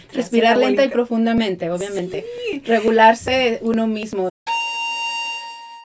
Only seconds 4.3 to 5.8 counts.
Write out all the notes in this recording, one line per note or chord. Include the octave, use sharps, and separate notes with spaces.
A#5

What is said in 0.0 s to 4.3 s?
Respirar lenta y profundamente, obviamente. Regularse uno mismo.